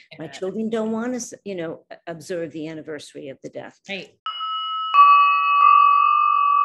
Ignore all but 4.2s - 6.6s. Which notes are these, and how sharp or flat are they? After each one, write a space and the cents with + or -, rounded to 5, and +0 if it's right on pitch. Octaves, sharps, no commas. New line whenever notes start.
E6 -30
D6 -40
D6 +25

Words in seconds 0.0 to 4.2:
My children don't want to, you know, observe the anniversary of the death. Right.